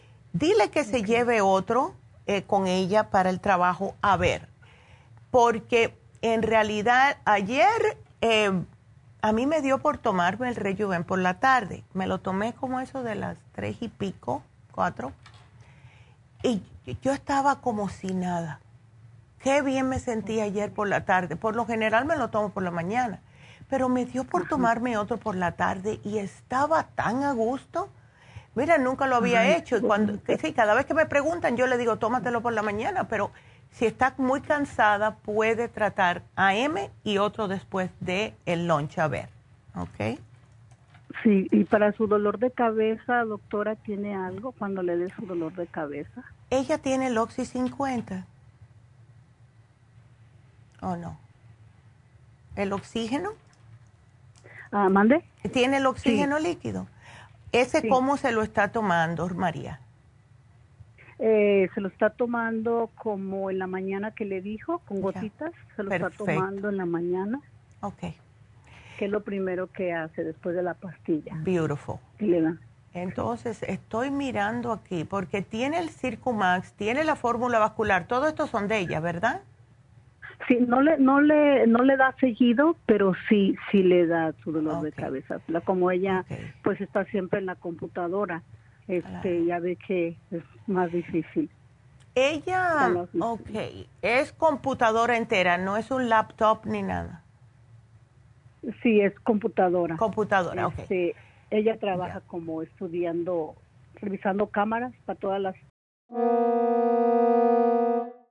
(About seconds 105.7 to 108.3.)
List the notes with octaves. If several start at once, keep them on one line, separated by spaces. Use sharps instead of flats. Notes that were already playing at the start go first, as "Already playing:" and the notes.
A#3 B3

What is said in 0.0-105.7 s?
Dile que se lleve otro eh, con ella para el trabajo a ver, porque en realidad ayer eh, a mí me dio por tomarme el rejuven por la tarde. Me lo tomé como eso de las tres y pico, cuatro. Y yo estaba como sin nada. Qué bien me sentí ayer por la tarde. Por lo general me lo tomo por la mañana. Pero me dio por tomarme otro por la tarde y estaba tan a gusto. Mira, nunca lo había hecho. Y cuando, sí, cada vez que me preguntan, yo le digo, tómatelo por la mañana. Pero si está muy cansada, puede tratar AM y otro después de el lunch a ver. ¿Ok? Sí, y para su dolor de cabeza, doctora, ¿tiene algo cuando le dé su dolor de cabeza? Ella tiene el Oxy 50. ¿O no? ¿El oxígeno? Ah, ¿Mande? ¿Tiene el oxígeno líquido? ¿Ese Sí. cómo se lo está tomando, María? Eh, se lo está tomando como en la mañana que le dijo, con gotitas. Se lo Perfecto. está tomando en la mañana, Ok, que es lo primero que hace después de la pastilla beautiful. le dan. Entonces, estoy mirando aquí, porque tiene el Circumax, tiene la fórmula vascular, todo esto son de ella, ¿verdad? Sí, no le, no le, no le da seguido, pero sí, sí le da su dolor de cabeza. La- como ella, pues está siempre en la computadora, este, Claro. ya ve que es más difícil. Ella, ok, es computadora entera, no es un laptop ni nada. Sí, es computadora. Computadora, ok. Este, ella trabaja como estudiando, revisando cámaras para todas las,